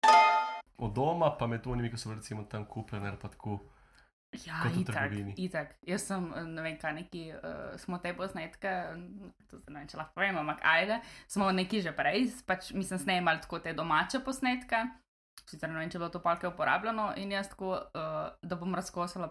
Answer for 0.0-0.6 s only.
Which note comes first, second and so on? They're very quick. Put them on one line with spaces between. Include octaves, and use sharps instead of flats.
A5 D#5 F5